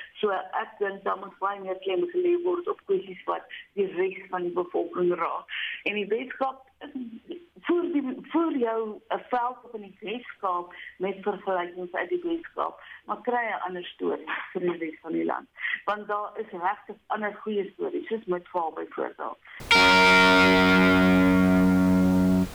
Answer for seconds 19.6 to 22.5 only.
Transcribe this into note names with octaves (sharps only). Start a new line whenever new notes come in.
F#2 A#4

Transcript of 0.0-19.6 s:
So ek dink dan moet baie meer klem gelê word op kwessies wat die res van die bevolking raak. En die Weskaap vir die vir jou 'n veld op in die Weskaap met vergelykings uit die Weskaap, maar kry 'n ander storie vir die res van die land. Want daar is regtig ander goeie stories, soos met val byvoorbeeld.